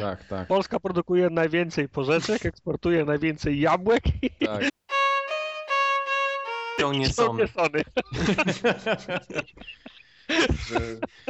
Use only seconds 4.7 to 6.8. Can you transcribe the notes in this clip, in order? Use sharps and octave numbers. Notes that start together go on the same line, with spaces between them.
C#5
D#5
C#5
C#5
A#4